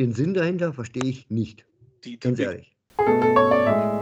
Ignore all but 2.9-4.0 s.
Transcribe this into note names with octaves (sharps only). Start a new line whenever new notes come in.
G#4
B2 A3 A4
A4
C#5
D5
A2 G#3 E5